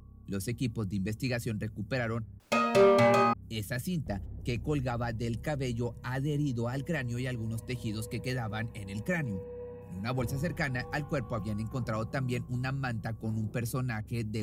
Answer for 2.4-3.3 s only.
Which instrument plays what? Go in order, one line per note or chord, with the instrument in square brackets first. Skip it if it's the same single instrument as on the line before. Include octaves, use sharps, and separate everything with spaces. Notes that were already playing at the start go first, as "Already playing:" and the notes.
[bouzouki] A#3 D#5
G3
A#2
D#5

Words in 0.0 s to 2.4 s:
Los equipos de investigación recuperaron